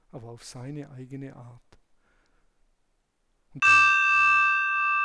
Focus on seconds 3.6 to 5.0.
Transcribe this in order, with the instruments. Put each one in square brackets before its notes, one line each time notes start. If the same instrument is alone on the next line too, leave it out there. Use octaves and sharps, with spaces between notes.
[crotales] D6 G6 E7